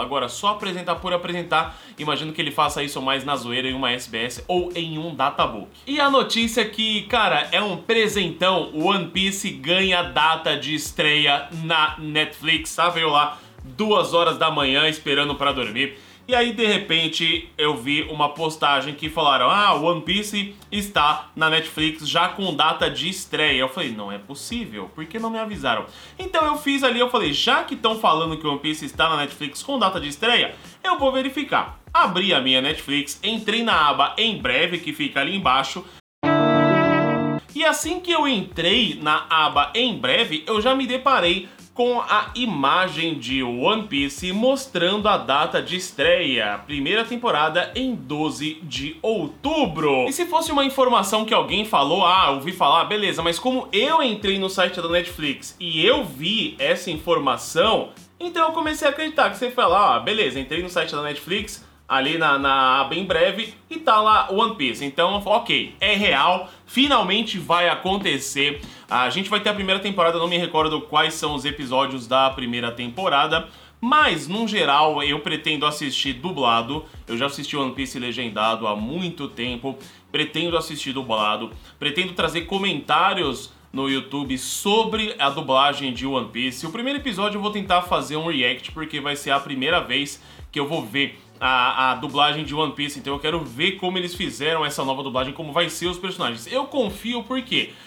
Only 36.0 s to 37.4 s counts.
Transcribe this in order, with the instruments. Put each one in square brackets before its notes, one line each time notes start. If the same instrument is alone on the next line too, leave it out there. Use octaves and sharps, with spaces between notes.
[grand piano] D3 [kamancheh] E4
[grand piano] A#3
D3
F#3
D3
A#3
D3